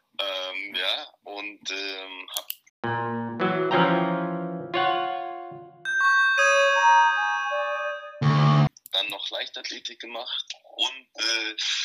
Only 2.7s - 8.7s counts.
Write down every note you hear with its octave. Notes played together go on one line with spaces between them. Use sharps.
A#2
E3 F#3
E3 F3 C#4 F4 G5 A#5
F4 C#5 F#5
G6
C#6 G6
C#5 D#6 G#6 D#7
A#5
G#5
D5
D2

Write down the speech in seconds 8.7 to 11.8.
dann noch Leichtathletik gemacht und äh,